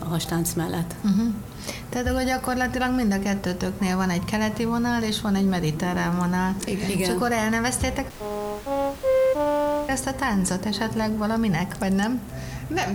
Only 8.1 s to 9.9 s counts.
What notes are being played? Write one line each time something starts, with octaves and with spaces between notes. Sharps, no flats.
G#3
C#4
C5
D4